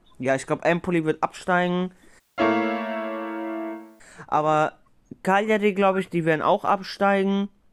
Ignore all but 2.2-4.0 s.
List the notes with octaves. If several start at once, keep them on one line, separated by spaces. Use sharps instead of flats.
A3 A#3 E4 C#5 F5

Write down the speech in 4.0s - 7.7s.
Aber Cagliari, glaube ich, die werden auch absteigen.